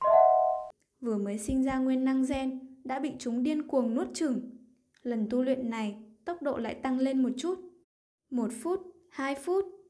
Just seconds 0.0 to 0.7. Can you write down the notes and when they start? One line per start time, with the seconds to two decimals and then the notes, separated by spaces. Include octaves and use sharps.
0.01 C6
0.04 D#5
0.07 E5
0.10 A5
0.13 F#5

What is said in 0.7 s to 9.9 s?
Vừa mới sinh ra nguyên năng gen đã bị chúng điên cuồng nuốt chửng. Lần tu luyện này tốc độ lại tăng lên một chút. Một phút, hai phút,